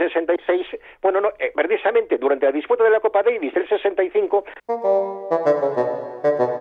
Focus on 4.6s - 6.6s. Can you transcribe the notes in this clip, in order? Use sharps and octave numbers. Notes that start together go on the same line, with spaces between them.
A#3
G3
E3
D3
C#3
B2
D3
B2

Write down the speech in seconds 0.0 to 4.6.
66, bueno, no, eh, precisamente durante la disputa de la Copa Davis del 65,